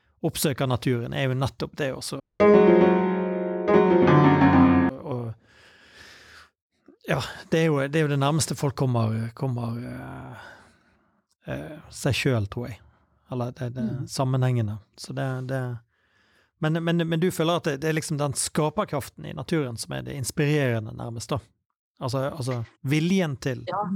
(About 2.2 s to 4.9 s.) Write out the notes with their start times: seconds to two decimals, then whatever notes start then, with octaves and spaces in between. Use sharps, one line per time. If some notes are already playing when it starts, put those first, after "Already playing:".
2.40 G#3
2.54 F#3
2.67 F3
2.81 F#3
3.68 G#3
3.74 F#3
3.90 F3
4.02 B2
4.07 D3
4.24 F#2
4.41 F#2
4.53 F2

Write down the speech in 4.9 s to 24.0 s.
og ja, det er, jo, det er, jo, det nærmeste folk kommer, kommer uh, uh, seg sjøl, tror jeg. Eller det, det mm. sammenhengende. Så det, det men, men, men, du føler at det, er liksom den skaperkraften i naturen som er det inspirerende, nærmest, da? Altså, altså viljen til ja.